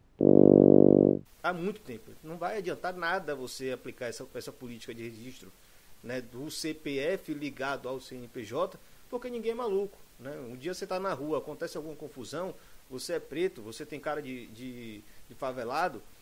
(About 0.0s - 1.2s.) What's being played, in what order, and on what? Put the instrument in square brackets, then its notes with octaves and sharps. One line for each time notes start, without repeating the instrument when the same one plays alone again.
[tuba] G1